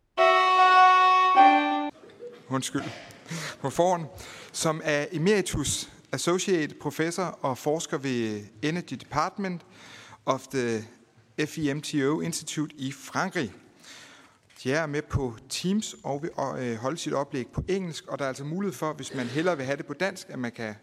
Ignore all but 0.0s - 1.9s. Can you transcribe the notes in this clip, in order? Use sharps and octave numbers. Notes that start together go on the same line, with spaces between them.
F#4 E5
F#5
D4 G5